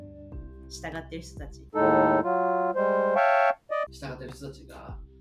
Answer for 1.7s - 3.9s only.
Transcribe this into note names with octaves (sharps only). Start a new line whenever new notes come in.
D#2 A2 G#3 D#4 A4
F#3 F4
G3 G#3 C5
C#5 E5 F5 G5 A5 C#6
D5 D#5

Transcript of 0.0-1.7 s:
従ってる人たち。